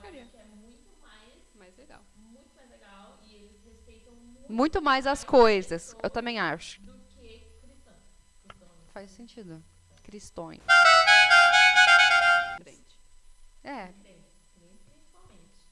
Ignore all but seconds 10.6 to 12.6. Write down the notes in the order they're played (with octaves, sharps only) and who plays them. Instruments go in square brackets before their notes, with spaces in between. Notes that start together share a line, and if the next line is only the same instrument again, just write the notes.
[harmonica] F5 G5
E5 F#5
F#5 G#5
F5 G5
F#5 G#5
F#5 G#5
F5 G5
F#5 G#5
F5 G5
F5 G5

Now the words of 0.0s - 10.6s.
acho que é muito mais, mais legal. muito mais legal e eles respeitam muito, Muito mais as coisas. Eu também acho. do que cristãos. Cristãos, Faz sentido. Cristões.